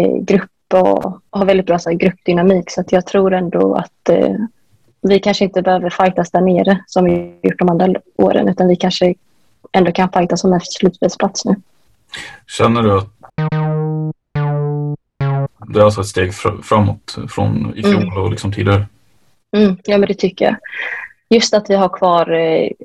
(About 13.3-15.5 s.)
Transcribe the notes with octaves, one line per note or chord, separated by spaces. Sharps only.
D#3
D#3
D3
C#3